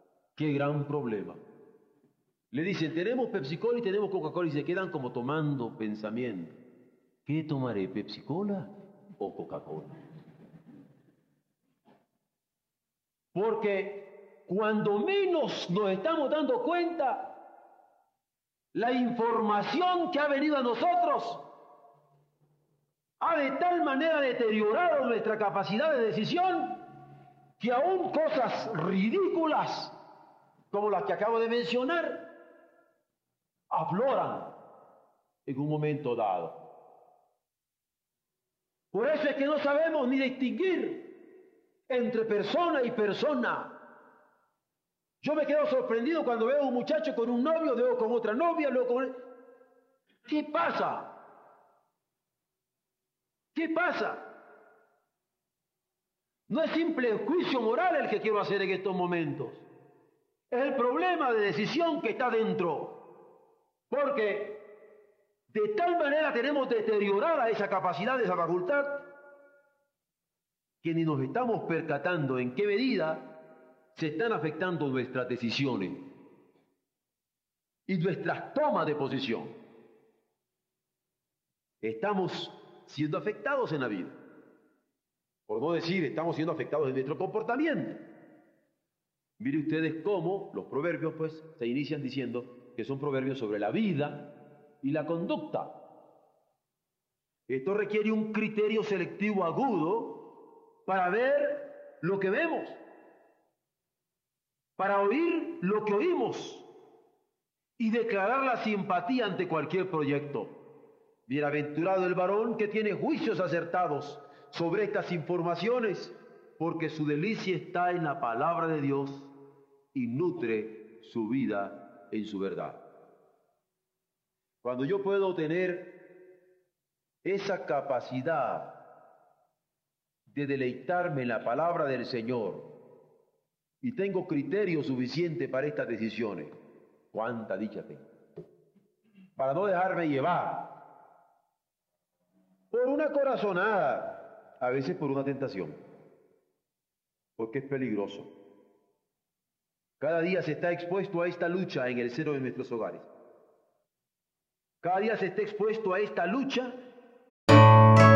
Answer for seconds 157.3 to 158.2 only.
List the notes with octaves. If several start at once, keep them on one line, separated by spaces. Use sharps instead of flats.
A2 D4
C#5 E5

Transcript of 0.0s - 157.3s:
Qué gran problema. Le dicen, tenemos Pepsi Cola y tenemos Coca-Cola y se quedan como tomando pensamiento. ¿Qué tomaré, Pepsi Cola o Coca-Cola? Porque cuando menos nos estamos dando cuenta, la información que ha venido a nosotros ha de tal manera deteriorado nuestra capacidad de decisión que aún cosas ridículas como las que acabo de mencionar, afloran en un momento dado. Por eso es que no sabemos ni distinguir entre persona y persona. Yo me quedo sorprendido cuando veo a un muchacho con un novio, luego con otra novia, luego con... ¿Qué pasa? ¿Qué pasa? No es simple juicio moral el que quiero hacer en estos momentos. Es el problema de decisión que está dentro. Porque de tal manera tenemos deteriorada esa capacidad, esa facultad, que ni nos estamos percatando en qué medida se están afectando nuestras decisiones y nuestras tomas de posición. Estamos siendo afectados en la vida. Por no decir, estamos siendo afectados en nuestro comportamiento. Mire ustedes cómo los proverbios pues se inician diciendo que son proverbios sobre la vida y la conducta. Esto requiere un criterio selectivo agudo para ver lo que vemos, para oír lo que oímos y declarar la simpatía ante cualquier proyecto. Bienaventurado el varón que tiene juicios acertados sobre estas informaciones, porque su delicia está en la palabra de Dios y nutre su vida en su verdad. Cuando yo puedo tener esa capacidad de deleitarme en la palabra del Señor y tengo criterio suficiente para estas decisiones, cuánta dicha tengo. Para no dejarme llevar por una corazonada, a veces por una tentación, porque es peligroso. Cada día se está expuesto a esta lucha en el seno de nuestros hogares. Cada día se está expuesto a esta lucha